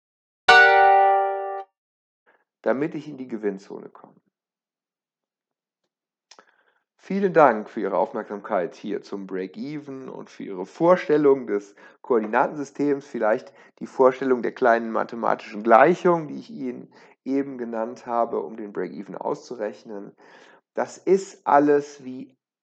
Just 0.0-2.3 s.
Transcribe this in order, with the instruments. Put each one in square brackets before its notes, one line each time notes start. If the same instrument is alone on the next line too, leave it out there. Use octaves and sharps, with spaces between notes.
[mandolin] G4 A#4 D5 F#5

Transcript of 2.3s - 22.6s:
damit ich in die Gewinnzone komme. Vielen Dank für Ihre Aufmerksamkeit hier zum Break-Even und für Ihre Vorstellung des Koordinatensystems, vielleicht die Vorstellung der kleinen mathematischen Gleichung, die ich Ihnen eben genannt habe, um den Break-Even auszurechnen. Das ist alles wie